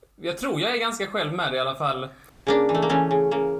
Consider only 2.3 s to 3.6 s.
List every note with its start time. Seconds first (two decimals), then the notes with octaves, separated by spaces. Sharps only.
2.47 C#3 A#3 D4
2.69 E3
2.75 A3
2.82 A#3
2.89 E3 A3 C#4
3.11 C#3
3.31 C#3 A#3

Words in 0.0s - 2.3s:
Jag tror jag är ganska själv med det i alla fall.